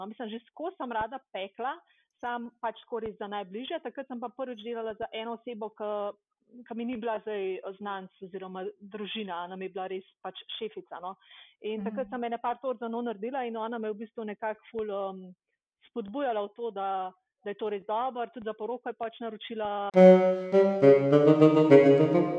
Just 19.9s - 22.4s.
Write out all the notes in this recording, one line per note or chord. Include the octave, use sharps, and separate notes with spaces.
F#3
G3
C#3
D3
D#3
D#3
D#3
C#3
C#3
D#3
F3